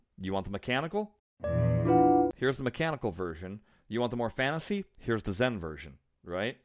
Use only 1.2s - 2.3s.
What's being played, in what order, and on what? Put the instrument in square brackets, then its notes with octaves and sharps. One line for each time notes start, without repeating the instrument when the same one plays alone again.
[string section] A#1 E2 [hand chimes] D5
[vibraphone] D4 F#5 [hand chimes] E4 F4 B4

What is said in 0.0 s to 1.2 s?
you want the mechanical?